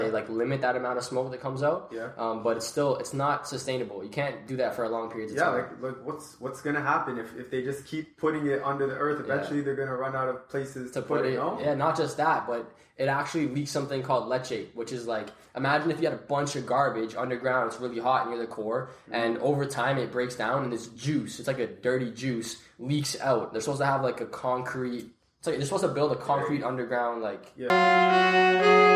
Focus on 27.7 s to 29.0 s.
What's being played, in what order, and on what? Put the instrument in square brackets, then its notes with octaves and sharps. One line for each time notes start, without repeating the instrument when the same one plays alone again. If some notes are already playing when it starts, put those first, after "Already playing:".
Already playing: [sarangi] F#3 [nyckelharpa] F4
[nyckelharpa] F#4
[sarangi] F#3 [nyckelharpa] G#4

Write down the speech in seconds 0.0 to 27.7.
they like limit that amount of smoke that comes out. Yeah. Um, but it's still it's not sustainable. You can't do that for a long period of Yeah, time. like, like what's what's gonna happen if, if they just keep putting it under the earth? Eventually, they're gonna run out of places to, to put it. No? Yeah, not just that, but it actually leaks something called leachate, which is like imagine if you had a bunch of garbage underground. It's really hot near the core, Mm-hmm. and over time it breaks down, and this juice, it's like a dirty juice, leaks out. They're supposed to have like a concrete. It's like they're supposed to build a concrete underground like Yeah.